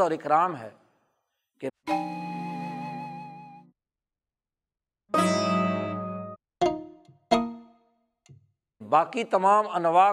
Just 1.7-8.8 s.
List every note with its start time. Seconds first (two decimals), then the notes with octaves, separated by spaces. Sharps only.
1.88 D3 F3 B3 D#4 D5 G5 G#5
5.14 G#2 F#3 G#3 D#4 E4 D#5
6.62 F3 D#4
7.31 A#3 E4 A#4 A5 C#6 D#6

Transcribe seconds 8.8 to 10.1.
باقی تمام انواع